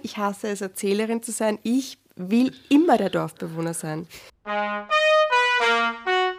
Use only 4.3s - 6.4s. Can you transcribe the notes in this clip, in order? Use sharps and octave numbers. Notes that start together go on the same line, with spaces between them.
G#3
D#5
B4
A#3
F#4